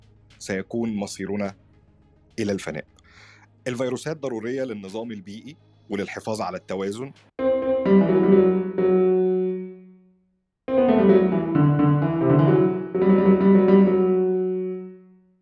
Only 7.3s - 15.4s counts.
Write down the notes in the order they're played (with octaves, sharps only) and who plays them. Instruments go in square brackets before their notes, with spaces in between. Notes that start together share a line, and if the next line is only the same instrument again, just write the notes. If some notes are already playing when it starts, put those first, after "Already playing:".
[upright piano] C4
C4
G3
E3
F#3
G3
F#3
F#3
C4
B3
A3
G3
F#3
E3
D3
D3
E3
C3
D3
E3
F#3
F#3
G3
F#3
G3
F#3
G3
F#3
G3
F#3